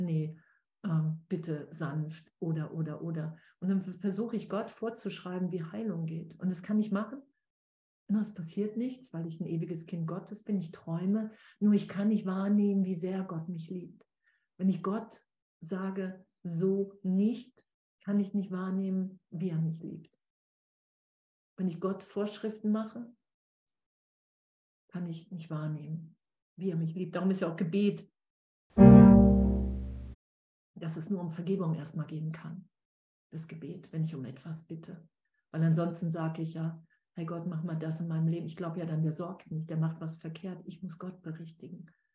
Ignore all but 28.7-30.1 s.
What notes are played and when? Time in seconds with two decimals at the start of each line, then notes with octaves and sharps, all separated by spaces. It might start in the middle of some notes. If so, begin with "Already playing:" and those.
28.78 D2 C3 G3 A#3
29.10 C2 A#2